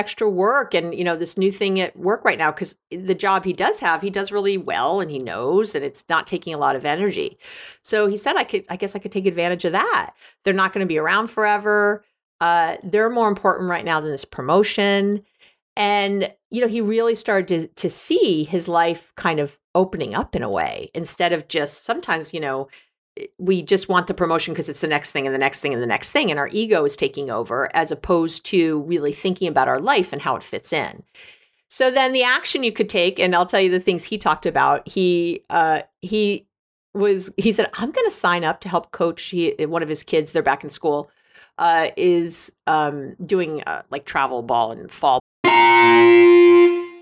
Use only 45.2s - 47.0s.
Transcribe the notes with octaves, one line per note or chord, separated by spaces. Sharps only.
F4 A#5